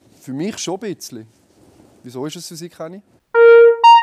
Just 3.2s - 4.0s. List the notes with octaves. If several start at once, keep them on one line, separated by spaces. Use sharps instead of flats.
A#4
A#5